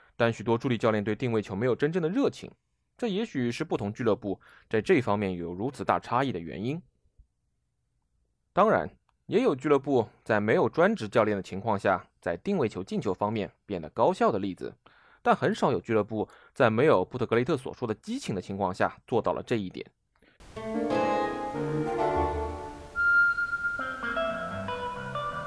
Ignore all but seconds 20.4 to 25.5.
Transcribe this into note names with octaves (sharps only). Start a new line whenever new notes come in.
A3
A#3 D4
E3 G#3 C4 G#4 C5 G#5
A#6
D2 D3 A#3 A#4
D#4
F4 G5
D4 F#4 A4 E5 A5
D#2 C#6
F6
C4
A#3
E5
F2
G2
B4
C2
D5
D#2